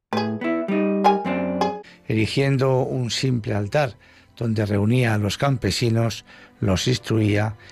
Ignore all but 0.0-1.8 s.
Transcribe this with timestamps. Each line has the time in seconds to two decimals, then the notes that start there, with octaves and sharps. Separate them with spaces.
0.13 A2 G#4 B4
0.41 B3 E4
0.68 G3 D#4
1.04 G4 A#4 G#5
1.25 F#2 C4 D4
1.61 G#4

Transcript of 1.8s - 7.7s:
erigiendo un simple altar donde reunía a los campesinos, los instruía